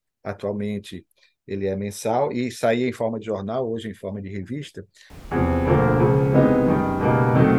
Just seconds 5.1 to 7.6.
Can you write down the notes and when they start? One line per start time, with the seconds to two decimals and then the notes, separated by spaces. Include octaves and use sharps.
5.31 E2 C3 F3
5.65 E1 D2 D3 F3 A#3
5.98 C#2 C#3 F3
6.32 C3 E3 G#3 B3 D#4
6.66 F#2 D#3 G3
6.99 C#2 B2 G3 A#3 D#4
7.34 C3 D#3 F#3 A3